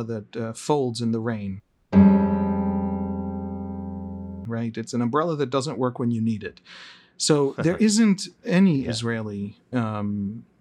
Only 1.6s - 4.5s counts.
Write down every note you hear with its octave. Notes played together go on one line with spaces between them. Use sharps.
F2 G3 G#3 C#4